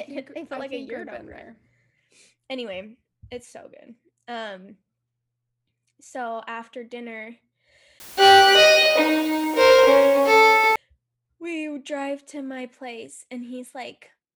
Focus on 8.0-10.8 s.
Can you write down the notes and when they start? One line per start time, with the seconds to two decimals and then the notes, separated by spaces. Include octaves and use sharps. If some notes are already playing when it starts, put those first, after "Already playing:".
8.19 G4 F#6
8.56 D#5
8.98 D#4
9.55 A#4 C5
9.85 C#4
10.26 A4